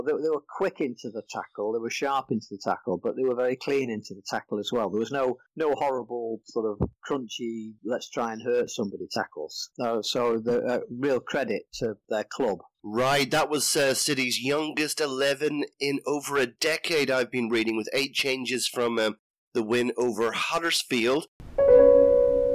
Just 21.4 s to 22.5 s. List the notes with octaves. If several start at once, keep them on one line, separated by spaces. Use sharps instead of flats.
C#5
B4
C#5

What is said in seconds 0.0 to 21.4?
they, they were quick into the tackle. They were sharp into the tackle, but they were very clean into the tackle as well. There was no, no horrible sort of crunchy, let's try and hurt somebody tackles. Uh, so the uh, real credit to their club. Right, that was uh, City's youngest 11 in over a decade, I've been reading, with eight changes from um, the win over Huddersfield.